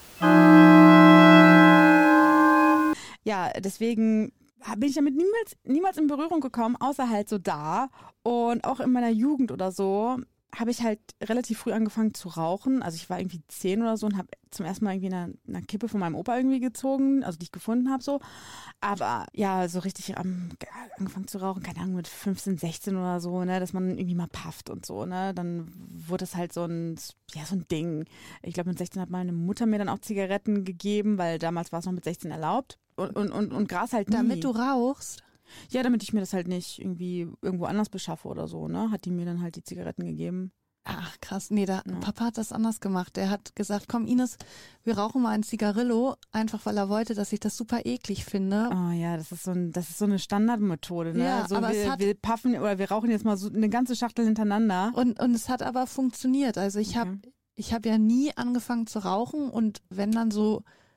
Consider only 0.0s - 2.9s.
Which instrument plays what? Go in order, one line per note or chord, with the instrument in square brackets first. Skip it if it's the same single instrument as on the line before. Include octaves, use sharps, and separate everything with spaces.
[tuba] F3 [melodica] D4 C5 G#5 [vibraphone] D#4 [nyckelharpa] E5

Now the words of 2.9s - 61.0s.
Ja, deswegen bin ich damit niemals, niemals in Berührung gekommen, außer halt so da. Und auch in meiner Jugend oder so habe ich halt relativ früh angefangen zu rauchen. Also ich war irgendwie zehn oder so und habe zum ersten Mal irgendwie eine, eine Kippe von meinem Opa irgendwie gezogen, also die ich gefunden habe so. Aber ja, so richtig ähm, angefangen zu rauchen, keine Ahnung, mit 15, 16 oder so, ne, dass man irgendwie mal pafft und so, ne. Dann wurde es halt so ein, ja, so ein Ding. Ich glaube, mit 16 hat meine Mutter mir dann auch Zigaretten gegeben, weil damals war es noch mit 16 erlaubt. Und, und, und, und Gras halt nie. Damit du rauchst. Ja, damit ich mir das halt nicht irgendwie irgendwo anders beschaffe oder so, ne? Hat die mir dann halt die Zigaretten gegeben. Ach krass, nee, da, Ja. Papa hat das anders gemacht. Der hat gesagt, komm Ines, wir rauchen mal ein Zigarillo, einfach weil er wollte, dass ich das super eklig finde. Oh ja, das ist so, ein, das ist so eine Standardmethode, ne? Ja, so aber es wir, hat- wir puffen oder wir rauchen jetzt mal so eine ganze Schachtel hintereinander. Und, und es hat aber funktioniert. Also ich habe Okay. ich hab ja nie angefangen zu rauchen und wenn dann so